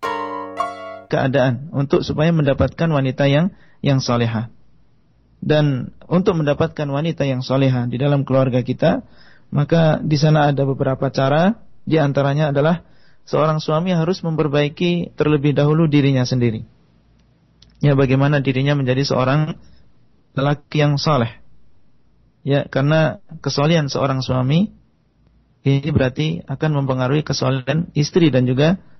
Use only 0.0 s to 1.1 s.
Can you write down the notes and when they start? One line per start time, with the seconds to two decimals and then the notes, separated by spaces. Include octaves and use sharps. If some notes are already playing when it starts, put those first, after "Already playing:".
0.03 G2 A#4 C#5 B5 C6
0.57 E5 F5 C#6